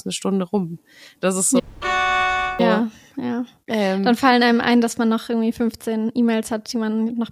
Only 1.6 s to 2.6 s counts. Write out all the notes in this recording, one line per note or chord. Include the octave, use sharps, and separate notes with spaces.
F#4 D5